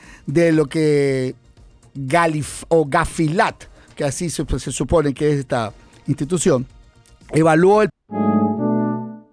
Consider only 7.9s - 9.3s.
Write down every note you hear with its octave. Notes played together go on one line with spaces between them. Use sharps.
G#2 F#3 G#3 A3 D4 G#4
B2 A3 D4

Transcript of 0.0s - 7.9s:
de lo que o Gafilat, que así se supone que es esta institución, evaluó el